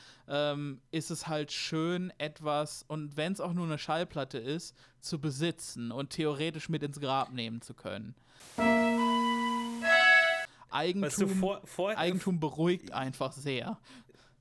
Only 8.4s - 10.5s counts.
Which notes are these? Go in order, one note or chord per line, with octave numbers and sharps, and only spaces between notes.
A#3 E5
B5
E5 F#5 G#6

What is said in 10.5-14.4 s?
Eigentum, weißt du, vor, vor, Eigentum beruhigt einfach sehr.